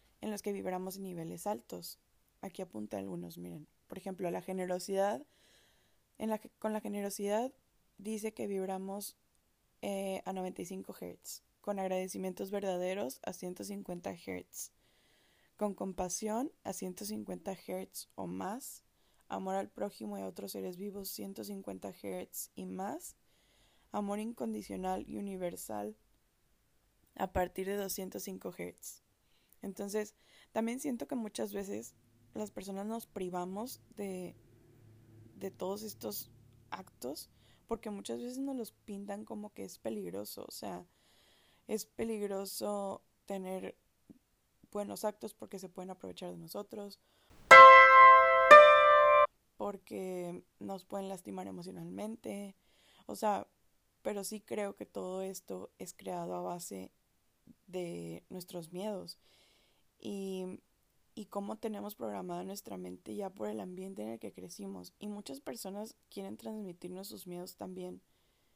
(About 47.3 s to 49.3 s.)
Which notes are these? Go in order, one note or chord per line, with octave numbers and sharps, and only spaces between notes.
C5 E5 C6
D5